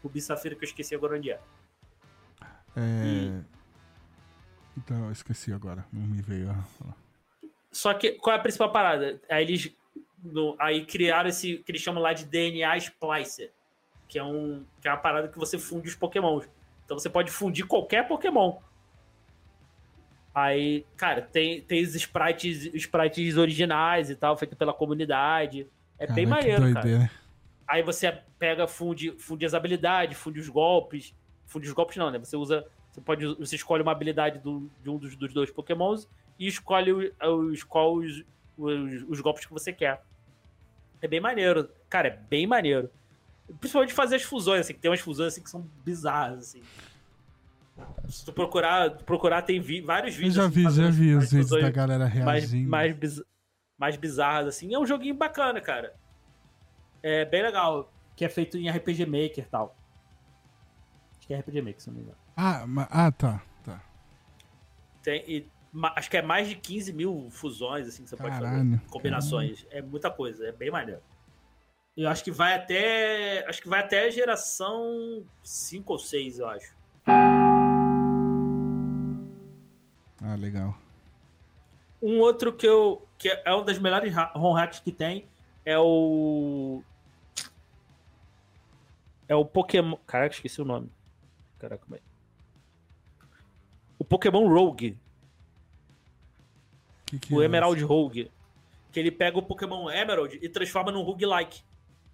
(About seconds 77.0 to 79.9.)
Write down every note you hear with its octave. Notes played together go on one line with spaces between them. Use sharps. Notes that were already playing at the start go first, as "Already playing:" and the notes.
D2 G3 B3 G4 F#5 G#5